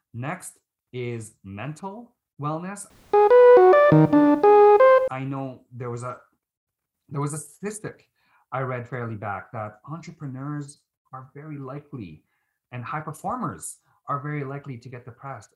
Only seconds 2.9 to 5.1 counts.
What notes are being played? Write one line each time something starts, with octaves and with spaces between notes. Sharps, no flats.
G#4
B4
F#4
D5
D#3
D4
G#4
C5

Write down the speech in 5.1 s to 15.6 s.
I know there was a there was a statistic I read fairly back that entrepreneurs are very likely and high performers are very likely to get depressed.